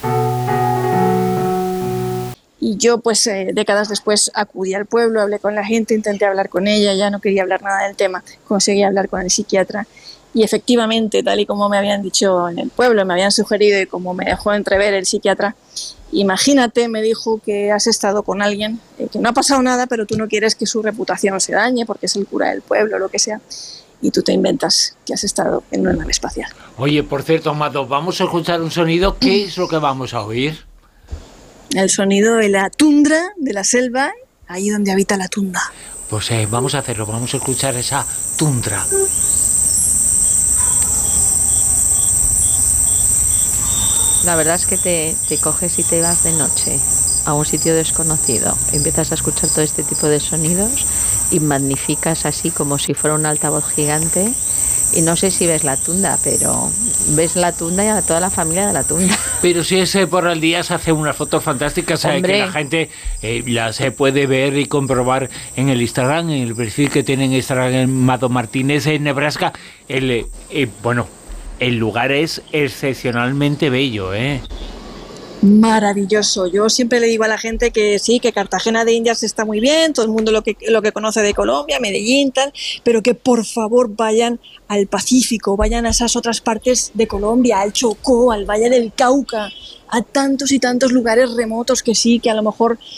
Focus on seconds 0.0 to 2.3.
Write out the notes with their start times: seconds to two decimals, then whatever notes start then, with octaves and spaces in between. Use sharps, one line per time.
0.03 B2 A4
0.48 B2 G#4
0.76 F#4
0.84 G#4
0.92 F#3 A4
1.37 F#3
1.81 B2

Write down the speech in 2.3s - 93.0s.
Y yo, pues, eh, décadas después acudí al pueblo, hablé con la gente, intenté hablar con ella, ya no quería hablar nada del tema, conseguí hablar con el psiquiatra. Y efectivamente, tal y como me habían dicho en el pueblo, me habían sugerido y como me dejó entrever el psiquiatra, imagínate, me dijo que has estado con alguien, eh, que no ha pasado nada, pero tú no quieres que su reputación se dañe porque es el cura del pueblo, lo que sea. Y tú te inventas que has estado en una nave espacial. Oye, por cierto, Amado, vamos a escuchar un sonido. ¿Qué es lo que vamos a oír? El sonido de la tundra, de la selva, ahí donde habita la tundra. Pues eh, vamos a hacerlo, vamos a escuchar esa tundra. La verdad es que te, te, coges y te vas de noche a un sitio desconocido, empiezas a escuchar todo este tipo de sonidos y magnificas así como si fuera un altavoz gigante. Y no sé si ves la tunda, pero ves la tunda y a toda la familia de la tunda. Pero si ese por el día se hace unas fotos fantásticas, eh, que la gente eh, las eh, puede ver y comprobar en el Instagram, en el perfil que tienen en Instagram Mado Martínez en Nebraska. El, eh, bueno, el lugar es excepcionalmente bello, ¿eh? Maravilloso. Yo siempre le digo a la gente que sí, que Cartagena de Indias está muy bien, todo el mundo lo que, lo que conoce de Colombia, Medellín, tal, pero que por favor vayan al Pacífico, vayan a esas otras partes de Colombia, al Chocó, al Valle del Cauca, a tantos y tantos lugares remotos que sí, que a lo mejor,